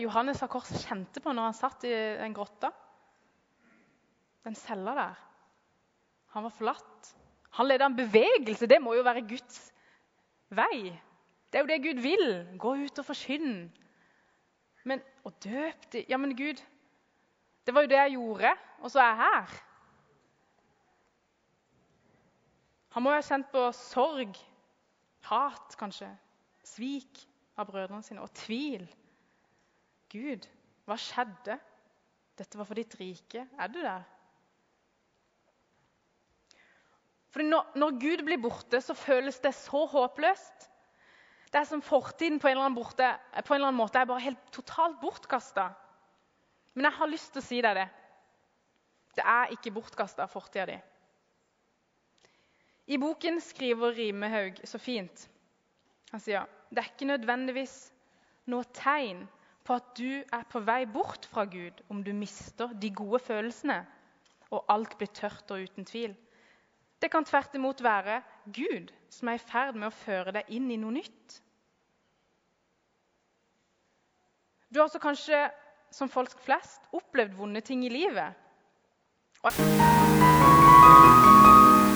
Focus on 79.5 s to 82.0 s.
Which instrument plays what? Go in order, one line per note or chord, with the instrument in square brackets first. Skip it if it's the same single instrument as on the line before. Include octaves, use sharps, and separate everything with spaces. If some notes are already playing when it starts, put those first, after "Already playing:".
[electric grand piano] D#3 G#3 D#4
[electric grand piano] D#2 [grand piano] A#5
[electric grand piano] D#3 G#3 D#4
[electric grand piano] D#2 [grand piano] B5
[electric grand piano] C#3 [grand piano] C#6
[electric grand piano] E3
[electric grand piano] D#2 [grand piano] C#6
[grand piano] B5
C#6
[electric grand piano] C#3 [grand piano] D#6
[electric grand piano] E3
[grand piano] C#6
[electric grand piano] B2 [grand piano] D#6
[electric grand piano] G#3 D#4 [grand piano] C#6
[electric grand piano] B2 [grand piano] D#6
[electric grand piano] G#3 D#4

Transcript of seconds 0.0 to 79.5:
Johannes av Korset kjente på når han satt i den grotta? Den cella der. Han var forlatt. Han leda en bevegelse. Det må jo være Guds vei. Det er jo det Gud vil. Gå ut og forkynne. Men å døpe de Ja, men Gud, det var jo det jeg gjorde, og så er jeg her. Han må jo ha kjent på sorg, hat kanskje, svik av brødrene sine og tvil. Gud, hva skjedde? Dette var for ditt rike. Er du der? Fordi når, når, Gud blir borte, så føles det så håpløst. Det er som fortiden på en eller annen, borte, en eller annen måte er bare helt totalt bortkasta. Men jeg har lyst til å si deg det. Det er ikke bortkasta, fortida di. I boken skriver Rimehaug så fint. Han sier det er ikke nødvendigvis noe tegn på at du er på vei bort fra Gud om du mister de gode følelsene og alt blir tørt og uten tvil. Det kan tvert imot være Gud som er i ferd med å føre deg inn i noe nytt. Du har også kanskje, som folk flest, opplevd vonde ting i livet. Og